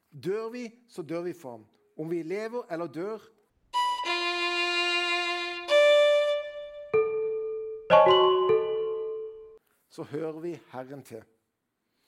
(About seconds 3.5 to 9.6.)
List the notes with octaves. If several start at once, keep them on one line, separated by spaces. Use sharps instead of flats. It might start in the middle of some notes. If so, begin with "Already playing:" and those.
B5
F4
D5
A4
C5 C#5 D#5 G#5 A5 C#6
F#4 C6 F#7
A4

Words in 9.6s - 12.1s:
så hører vi Herren til.